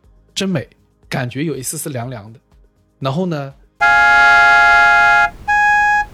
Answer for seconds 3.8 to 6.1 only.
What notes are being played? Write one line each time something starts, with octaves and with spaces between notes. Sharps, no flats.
F5 G#5
G#5